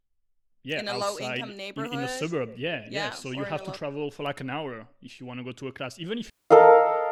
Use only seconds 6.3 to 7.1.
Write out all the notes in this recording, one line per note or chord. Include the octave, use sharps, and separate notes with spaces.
A4 A#4 D#5 F5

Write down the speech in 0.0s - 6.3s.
yeah, in a low income neighborhood in, in, a suburb yeah yeah, yeah. so you have to low... travel for like an hour if you want to go to a class even if